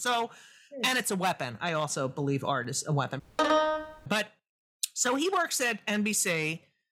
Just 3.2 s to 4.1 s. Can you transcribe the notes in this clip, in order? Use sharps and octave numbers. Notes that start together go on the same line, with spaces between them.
D#4
D4
D#4